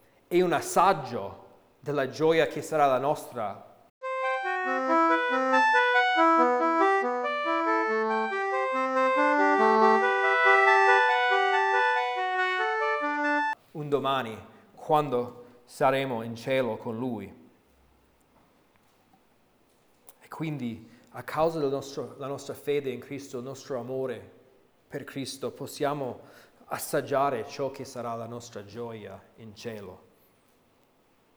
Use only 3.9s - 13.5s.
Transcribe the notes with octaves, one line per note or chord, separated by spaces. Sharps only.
C5
G5
F#4
C4
E4
B4
C4
A5
B4
F#5
E4
B3
E4
G4
B3
D5
E4
A4
A3
G5
G4
C5
C4
C5
D4
G4
A3
G4
B4
E5
G4
A5
B4
F#5
G4
A5
B4
F#5
F#4
F#5
A4
D5
D4
A5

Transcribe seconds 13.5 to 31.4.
un domani quando saremo in cielo con Lui. E quindi a causa della nostra fede in Cristo, il nostro amore per Cristo, possiamo assaggiare ciò che sarà la nostra gioia in cielo.